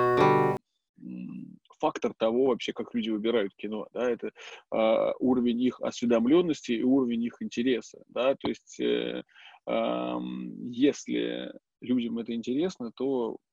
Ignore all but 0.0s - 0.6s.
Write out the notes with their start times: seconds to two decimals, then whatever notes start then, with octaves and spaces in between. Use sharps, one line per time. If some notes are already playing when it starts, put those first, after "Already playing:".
Already playing: B2 F#4
0.17 D3 G3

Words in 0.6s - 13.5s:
фактор того вообще, как люди выбирают кино, да, это э, уровень их осведомленности и уровень их интереса, да, то есть э, э, если людям это интересно, то